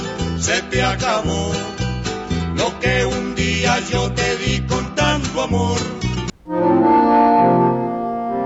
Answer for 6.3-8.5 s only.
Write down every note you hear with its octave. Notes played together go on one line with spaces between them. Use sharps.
A2 F3 D#4
D4
C4
A#3 D4
C3 F3 A#3
C3 G3